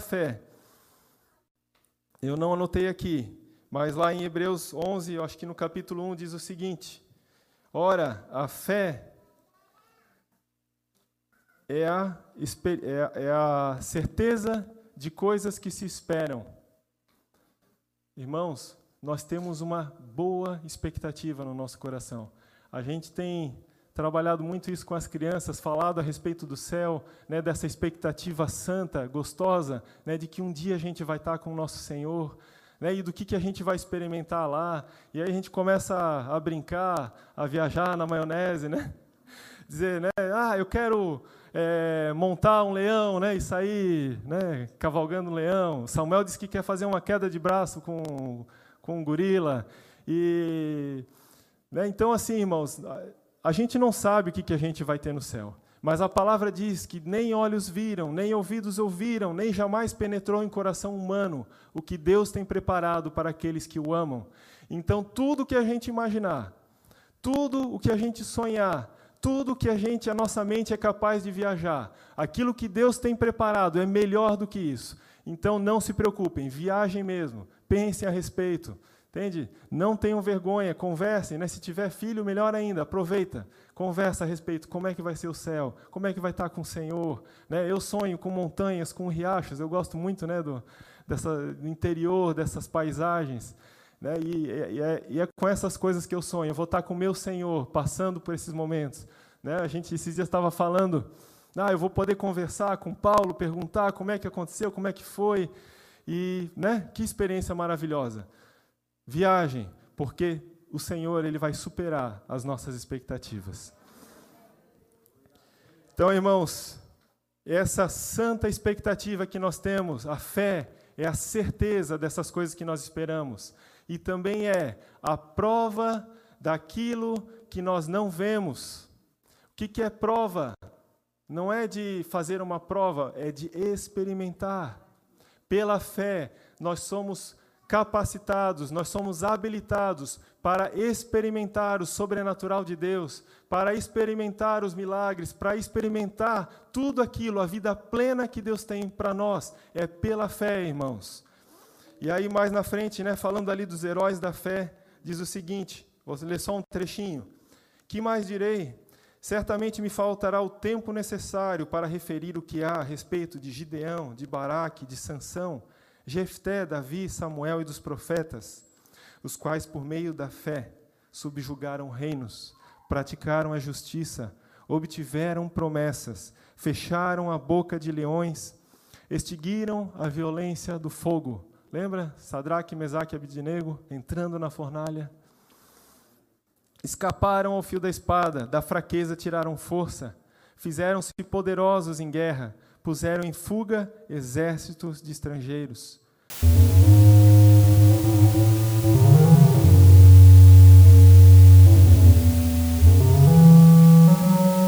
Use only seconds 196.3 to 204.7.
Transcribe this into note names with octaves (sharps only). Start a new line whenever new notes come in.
E2
F#2
F#2
G#2
G#2
G#2
A2
A2
G#2
A2
A2
A2
C3
C#3
D#3
E3
C#3
C3
A2
F#2
F#2
A2
F#2
E2
F#2
E2
E2
F#2
C3
C#3
E3
F#3
F#3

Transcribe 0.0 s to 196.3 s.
fé. Eu não anotei aqui, mas lá em Hebreus 11, eu acho que no capítulo 1 diz o seguinte: Ora, a fé é a, é, é a certeza de coisas que se esperam. Irmãos, nós temos uma boa expectativa no nosso coração. A gente tem trabalhado muito isso com as crianças, falado a respeito do céu, né, dessa expectativa santa, gostosa, né, de que um dia a gente vai estar com o nosso Senhor, né, e do que, que a gente vai experimentar lá. E aí a gente começa a, a brincar, a viajar na maionese, né? dizer, né, ah, eu quero é, montar um leão, né, e sair, né, cavalgando um leão. Samuel disse que quer fazer uma queda de braço com, com um gorila. E, né, então, assim, irmãos, a gente não sabe o que a gente vai ter no céu. Mas a palavra diz que nem olhos viram, nem ouvidos ouviram, nem jamais penetrou em coração humano o que Deus tem preparado para aqueles que o amam. Então, tudo o que a gente imaginar, tudo o que a gente sonhar, tudo que a gente, a nossa mente é capaz de viajar, aquilo que Deus tem preparado é melhor do que isso. Então, não se preocupem, viajem mesmo, pensem a respeito. Entende? Não tenham vergonha, conversem, né? Se tiver filho, melhor ainda, aproveita, conversa a respeito, como é que vai ser o céu, como é que vai estar com o Senhor, né? Eu sonho com montanhas, com riachos, eu gosto muito, né, do dessa do interior, dessas paisagens, né? E, e, é, e é com essas coisas que eu sonho. Eu vou estar com o meu Senhor, passando por esses momentos, né? A gente esses dias estava falando, ah, eu vou poder conversar com Paulo, perguntar como é que aconteceu, como é que foi, e, né? Que experiência maravilhosa. Viagem, porque o Senhor ele vai superar as nossas expectativas. Então, irmãos, essa santa expectativa que nós temos, a fé, é a certeza dessas coisas que nós esperamos. E também é a prova daquilo que nós não vemos. O que, que é prova? Não é de fazer uma prova, é de experimentar. Pela fé, nós somos capacitados, nós somos habilitados para experimentar o sobrenatural de Deus, para experimentar os milagres, para experimentar tudo aquilo, a vida plena que Deus tem para nós. É pela fé, irmãos. E aí, mais na frente, né, falando ali dos heróis da fé, diz o seguinte: vou ler só um trechinho. Que mais direi? Certamente me faltará o tempo necessário para referir o que há a respeito de Gideão, de Baraque, de Sansão Jefté, Davi, Samuel e dos profetas, os quais, por meio da fé, subjugaram reinos, praticaram a justiça, obtiveram promessas, fecharam a boca de leões, extinguiram a violência do fogo. Lembra? Sadraque, Mesaque e Abidinego entrando na fornalha. Escaparam ao fio da espada, da fraqueza tiraram força, fizeram-se poderosos em guerra, puseram em fuga exércitos de estrangeiros.